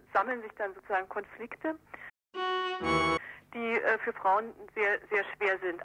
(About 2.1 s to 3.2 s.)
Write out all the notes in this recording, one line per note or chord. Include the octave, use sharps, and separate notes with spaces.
F#4
D#2 E3 C#6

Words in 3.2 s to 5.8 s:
die äh, für Frauen sehr, sehr schwer sind.